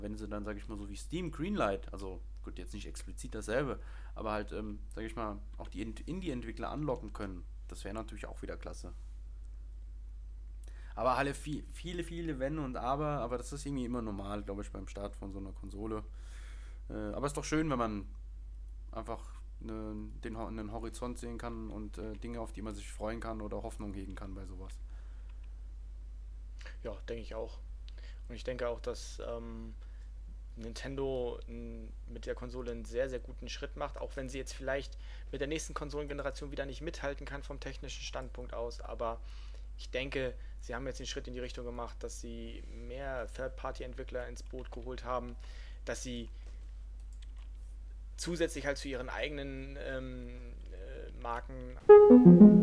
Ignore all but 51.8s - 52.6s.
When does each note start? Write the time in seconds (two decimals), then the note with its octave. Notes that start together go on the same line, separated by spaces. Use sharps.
51.89 G#4
52.10 B3
52.25 F3
52.40 G#3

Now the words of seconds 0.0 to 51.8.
wenn sie dann, sage ich mal, so wie Steam, Greenlight, also gut, jetzt nicht explizit dasselbe, aber halt, ähm, sage ich mal, auch die Indie-Entwickler anlocken können, das wäre natürlich auch wieder klasse. Aber alle viel, viele, viele Wenn und Aber, aber das ist irgendwie immer normal, glaube ich, beim Start von so einer Konsole. Äh, aber es ist doch schön, wenn man einfach eine, den, einen Horizont sehen kann und äh, Dinge, auf die man sich freuen kann oder Hoffnung hegen kann bei sowas. Ja, denke ich auch. Und ich denke auch, dass ähm, Nintendo mit der Konsole einen sehr, sehr guten Schritt macht, auch wenn sie jetzt vielleicht mit der nächsten Konsolengeneration wieder nicht mithalten kann vom technischen Standpunkt aus. Aber ich denke, sie haben jetzt den Schritt in die Richtung gemacht, dass sie mehr Third-Party-Entwickler ins Boot geholt haben, dass sie zusätzlich halt zu ihren eigenen ähm, äh, Marken